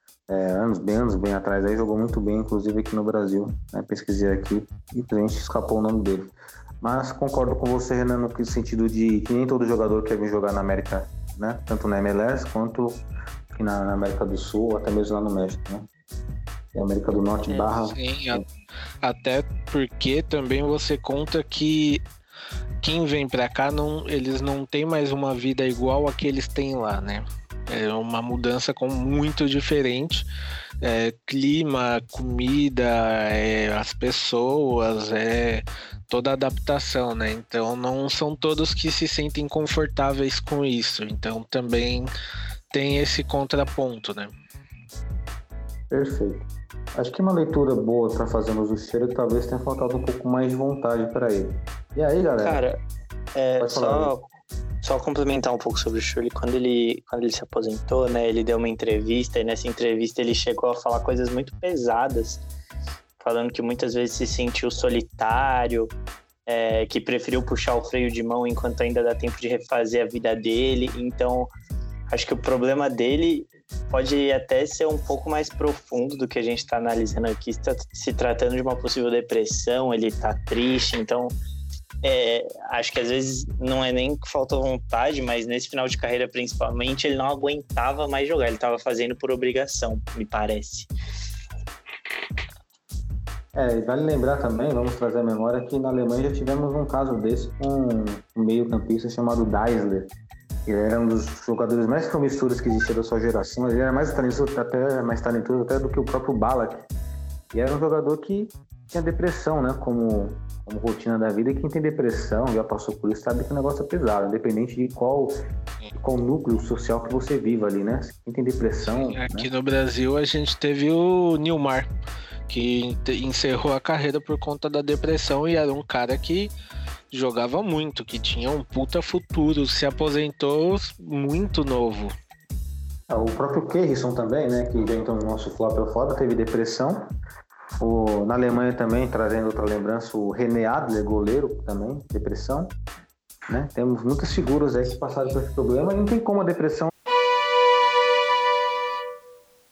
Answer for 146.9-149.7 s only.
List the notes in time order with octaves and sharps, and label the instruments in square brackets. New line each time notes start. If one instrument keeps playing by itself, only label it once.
[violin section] B4 D5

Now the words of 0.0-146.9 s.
é, anos bem, anos bem atrás, aí jogou muito bem, inclusive aqui no Brasil, né? pesquisei aqui e a gente escapou o nome dele. Mas concordo com você, Renan, no sentido de que nem todo jogador quer vir jogar na América, né? Tanto na MLS quanto aqui na, América do Sul, ou até mesmo lá no México, né? E a América do Norte barra Sim, a- até porque também você conta que quem vem pra cá não, eles não têm mais uma vida igual a que eles têm lá, né? É uma mudança com muito diferente. É, clima, comida, é, as pessoas, é toda a adaptação, né? Então não são todos que se sentem confortáveis com isso. Então também tem esse contraponto, né? Perfeito. Acho que uma leitura boa para fazermos o cheiro talvez tenha faltado um pouco mais de vontade para ele. E aí, galera? Cara, é, Pode falar, só, só complementar um pouco sobre o Shirley. Quando ele, quando ele se aposentou, né, ele deu uma entrevista e nessa entrevista ele chegou a falar coisas muito pesadas, falando que muitas vezes se sentiu solitário, é, que preferiu puxar o freio de mão enquanto ainda dá tempo de refazer a vida dele. Então, acho que o problema dele pode até ser um pouco mais profundo do que a gente está analisando aqui, tra- se tratando de uma possível depressão, ele tá triste, então é, acho que às vezes não é nem que falta vontade, mas nesse final de carreira principalmente ele não aguentava mais jogar, ele estava fazendo por obrigação, me parece. É, e vale lembrar também, vamos trazer a memória, que na Alemanha já tivemos um caso desse com um meio-campista chamado Deisler. Ele era um dos jogadores mais promissores que existia da sua geração, mas ele era mais talentoso até, mais talentoso até do que o próprio Balak. E era um jogador que tinha depressão, né, como, como rotina da vida. E quem tem depressão, já passou por isso, sabe que o negócio é pesado, independente de qual, de qual núcleo social que você viva ali, né? Quem tem depressão. Sim, aqui né? no Brasil a gente teve o Nilmar, que encerrou a carreira por conta da depressão e era um cara que jogava muito, que tinha um puta futuro, se aposentou muito novo. Ah, o próprio Kerrison também, né? Que já entrou no nosso flop é foda, teve depressão. O, na Alemanha também, trazendo outra lembrança, o René Adler, goleiro, também, depressão. Né? Temos muitas figuras aí que passaram por esse problema e não tem como a depressão